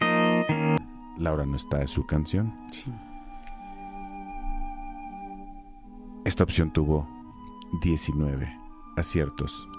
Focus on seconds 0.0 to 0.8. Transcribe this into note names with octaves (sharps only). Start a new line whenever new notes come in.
F3 A#3 D#4 D#5
D#3 A#3 C#4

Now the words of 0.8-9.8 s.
Laura no está es su canción. Sí. Esta opción tuvo 19 aciertos,